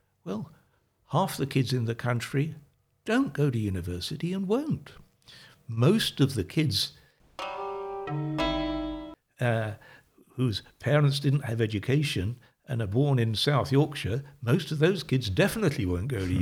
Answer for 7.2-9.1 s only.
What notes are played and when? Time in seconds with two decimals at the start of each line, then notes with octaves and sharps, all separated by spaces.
7.39 F#3 G3
7.56 G4
8.07 D3 D#4
8.38 G#1 G3 E4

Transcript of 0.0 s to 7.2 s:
Well, half the kids in the country don't go to university and won't. Most of the kids